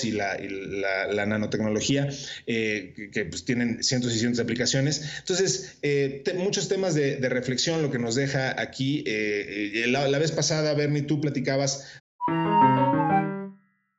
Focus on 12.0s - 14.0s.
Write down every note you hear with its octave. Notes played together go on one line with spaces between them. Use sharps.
B5
E3 A#5
G#3
C3
C#4
D#3 A5
G#5
G3 G5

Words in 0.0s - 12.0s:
y la, nanotecnología, eh, que, pues, tienen cientos y cientos de aplicaciones. Entonces, eh, muchos temas de, reflexión, lo que nos deja aquí. La, vez pasada, Bernie, tú platicabas